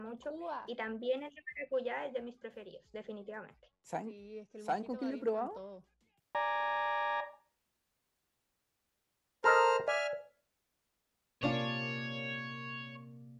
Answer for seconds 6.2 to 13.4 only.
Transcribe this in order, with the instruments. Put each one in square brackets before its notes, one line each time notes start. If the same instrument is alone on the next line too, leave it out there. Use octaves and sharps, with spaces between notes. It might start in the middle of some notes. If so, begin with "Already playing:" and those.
[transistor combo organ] D5 G#5 A#5
[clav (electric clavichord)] A4 A#4 D#5 [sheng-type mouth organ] C5 A#5 F6
[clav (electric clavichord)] D5 [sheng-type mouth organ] E5 G#5 F6
[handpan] C3 A#3 D5 [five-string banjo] C#4 D4 F4 [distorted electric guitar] C#5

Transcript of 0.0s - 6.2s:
mucho. Y también el de maracuyá es de mis preferidos, definitivamente. ¿Saben? sí, es que el ¿Saben con quién lo he probado? todo.